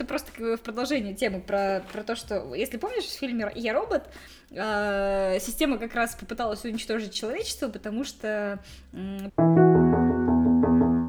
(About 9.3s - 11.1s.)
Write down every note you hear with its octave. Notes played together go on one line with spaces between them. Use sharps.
E3
E3 F#4
E2
E2
E2
E2
E2
E2
E2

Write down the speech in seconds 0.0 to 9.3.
просто как бы в продолжение темы про, про то, что, если помнишь, в фильме «Я робот», а, система как раз попыталась уничтожить человечество, потому что м,